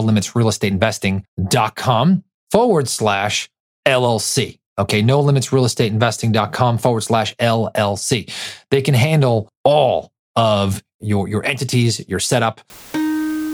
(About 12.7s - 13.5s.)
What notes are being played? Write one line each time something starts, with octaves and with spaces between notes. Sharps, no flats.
D#4